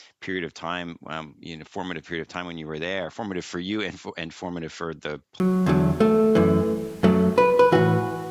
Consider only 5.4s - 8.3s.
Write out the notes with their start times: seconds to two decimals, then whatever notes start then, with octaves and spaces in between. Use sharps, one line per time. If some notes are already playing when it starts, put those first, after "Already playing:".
Already playing: F#3
5.66 E2 D3 F#3
6.00 A3
6.35 F#2 E3
7.03 F#2 F#3 A3
7.38 B4
7.59 B4
7.72 A2 E3 F#4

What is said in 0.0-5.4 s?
period of time, um, you know, formative period of time when you were there, formative for you and for, and formative for the